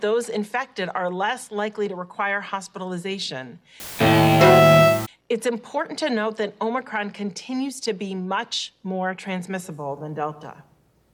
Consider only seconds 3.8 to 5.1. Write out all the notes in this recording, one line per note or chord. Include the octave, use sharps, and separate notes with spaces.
D#2 A2
G3 F#4 C5 E5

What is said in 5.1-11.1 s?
it's important to note that Omicron continues to be much more transmissible than Delta.